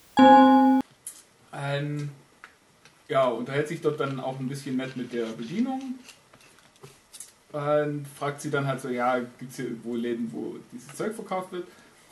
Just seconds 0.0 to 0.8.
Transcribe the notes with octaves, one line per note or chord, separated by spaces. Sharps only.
C4 G#5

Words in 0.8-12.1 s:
Ähm, ja, unterhält sich dort dann auch ein bisschen nett mit der Bedienung. Und fragt sie dann halt so, ja, gibt es hier irgendwo Läden, wo dieses Zeug verkauft wird?